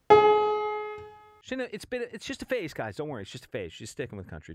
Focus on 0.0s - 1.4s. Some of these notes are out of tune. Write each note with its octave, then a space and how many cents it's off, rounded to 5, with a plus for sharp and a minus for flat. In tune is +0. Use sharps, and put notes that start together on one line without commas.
G#4 +30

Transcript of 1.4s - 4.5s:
She, it's been it's just a phase, guys. Don't worry, it's just a phase. She's sticking with country.